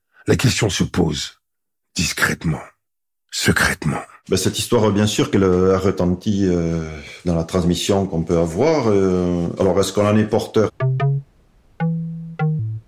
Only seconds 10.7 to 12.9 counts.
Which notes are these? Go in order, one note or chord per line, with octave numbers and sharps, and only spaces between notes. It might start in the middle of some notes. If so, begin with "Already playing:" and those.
C3
C#3
E3
D#3
A2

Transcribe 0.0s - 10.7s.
la question se pose discrètement, secrètement. Ben, cette histoire, bien sûr, qu'elle a retenti euh, dans la transmission qu'on peut avoir. Euh, alors, est-ce qu'on en est porteur?